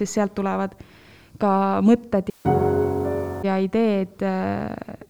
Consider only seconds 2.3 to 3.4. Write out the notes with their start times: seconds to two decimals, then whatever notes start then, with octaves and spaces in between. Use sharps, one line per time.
2.45 F#1 E2 C#3 G#3 F#4 F#5
3.05 D5